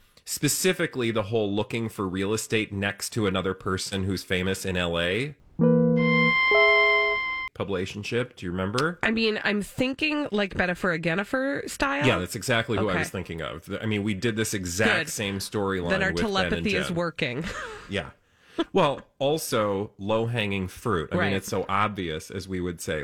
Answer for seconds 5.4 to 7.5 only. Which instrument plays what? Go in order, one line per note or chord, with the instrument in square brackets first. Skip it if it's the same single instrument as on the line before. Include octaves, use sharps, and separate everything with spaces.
[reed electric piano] E3 A#3 B4
[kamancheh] C6
[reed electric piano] G#4 E5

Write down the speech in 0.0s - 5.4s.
specifically the whole looking for real estate next to another person who's famous in LA